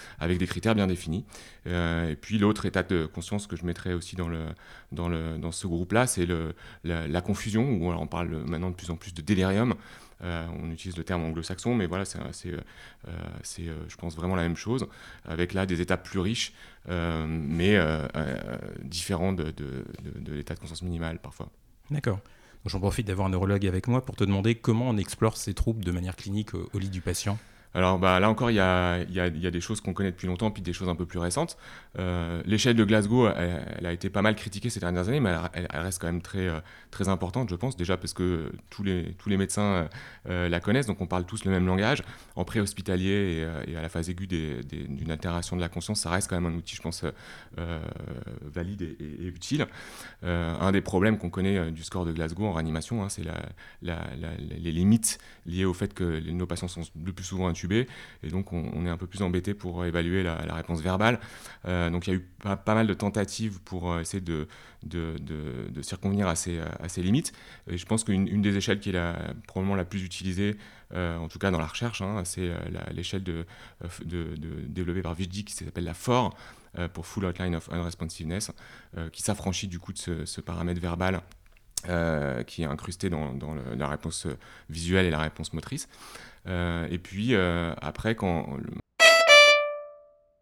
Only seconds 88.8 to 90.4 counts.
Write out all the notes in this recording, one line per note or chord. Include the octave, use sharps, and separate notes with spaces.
E5
D5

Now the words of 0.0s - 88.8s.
avec des critères bien définis. Euh, et puis l'autre état de conscience que je mettrais aussi dans ce groupe-là, c'est la, la, confusion, où on parle maintenant de plus en plus de délirium. Euh, on utilise le terme anglo-saxon, mais voilà, c'est, euh, euh, je pense, vraiment la même chose, avec là des étapes plus riches, mais différents de, l'état de conscience minimale parfois. D'accord. J'en profite d'avoir un neurologue avec moi pour te demander comment on explore ces troubles de manière clinique au lit du patient. Alors bah, là encore, il y a, des choses qu'on connaît depuis longtemps, puis des choses un peu plus récentes. Euh, L'échelle de Glasgow, elle, a été pas mal critiquée ces dernières années, mais elle, reste quand même très, euh, très importante, je pense, déjà parce que tous les, médecins euh, la connaissent, donc on parle tous le même langage. En pré-hospitalier et, et, à la phase aiguë d'une altération de la conscience, ça reste quand même un outil, je pense, valide et, utile. un des problèmes qu'on connaît du score de Glasgow en réanimation, hein, c'est les limites liées au fait que nos patients sont le plus souvent et donc on, est un peu plus embêté pour évaluer la, réponse verbale. Euh, donc il y a eu pas, mal de tentatives pour euh, essayer de, circonvenir à ces, limites. Je pense qu'une des échelles qui est probablement la plus utilisée, euh, en tout cas dans la recherche, hein, c'est l'échelle développée par Vijdi qui s'appelle la FOR, pour Full Outline of Unresponsiveness, qui s'affranchit du coup de ce, paramètre verbal euh, qui est incrusté dans, la réponse visuelle et la réponse motrice. Euh, et puis euh, après, quand